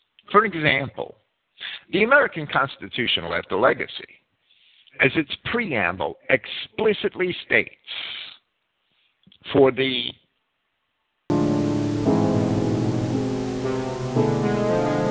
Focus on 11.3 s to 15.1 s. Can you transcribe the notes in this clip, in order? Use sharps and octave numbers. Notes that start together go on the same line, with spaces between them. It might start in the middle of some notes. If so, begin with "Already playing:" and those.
Already playing: A2 D3 F3 G#3 D4 F4
G#2 E3 G#3 C4 G#4
A2
B2
G#3 C4 G#4
C3
B2 D3 A3 E4 G#4
G#3
G#3
F3
G#3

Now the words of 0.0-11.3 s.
for example, the American Constitution left a legacy, as its preamble explicitly states for the